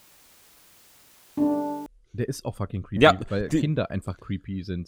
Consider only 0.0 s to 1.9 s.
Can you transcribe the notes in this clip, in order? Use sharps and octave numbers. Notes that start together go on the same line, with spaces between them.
D4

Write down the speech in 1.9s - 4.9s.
der ist auch fucking creepy, Ja, weil die- Kinder einfach creepy sind.